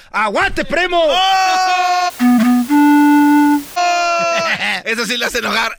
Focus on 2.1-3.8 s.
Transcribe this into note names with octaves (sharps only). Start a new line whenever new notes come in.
B3
A3
B3
D4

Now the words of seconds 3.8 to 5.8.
Eso sí le hace enojar.